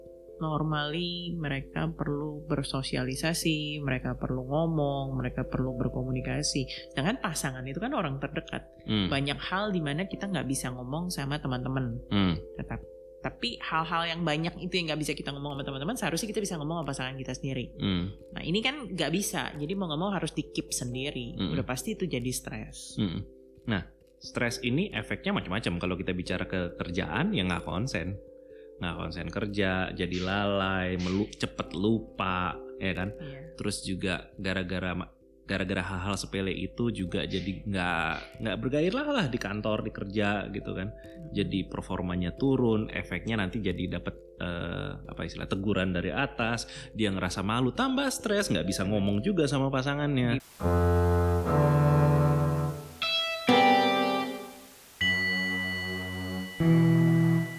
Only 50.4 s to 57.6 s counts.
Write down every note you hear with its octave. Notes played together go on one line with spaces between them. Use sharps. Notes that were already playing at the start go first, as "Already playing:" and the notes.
F2
E2 D3
E5
G3 B3 C4 G4 G#4 A#4
F#2 B6 F#7
B2 E3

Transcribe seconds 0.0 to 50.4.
Normally mereka perlu bersosialisasi, mereka perlu ngomong, mereka perlu berkomunikasi. Sedangkan pasangan itu kan orang terdekat. Hmm. Banyak hal di mana kita nggak bisa ngomong sama teman-teman. Hmm. Tetap tapi hal-hal yang banyak itu yang nggak bisa kita ngomong sama teman-teman seharusnya kita bisa ngomong sama pasangan kita sendiri mm. nah ini kan nggak bisa jadi mau nggak mau harus di keep sendiri mm. udah pasti itu jadi stres mm. nah stres ini efeknya macam-macam. Kalau kita bicara ke kerjaan ya nggak konsen, nggak konsen kerja, jadi lalai, melu cepet lupa, ya kan. Iya. Terus juga gara-gara gara-gara hal-hal sepele itu juga jadi nggak nggak bergairah lah di kantor di kerja gitu kan. Hmm. jadi performanya turun efeknya nanti jadi dapat uh, apa istilah teguran dari atas. Dia ngerasa malu tambah stres nggak bisa ngomong juga sama pasangannya.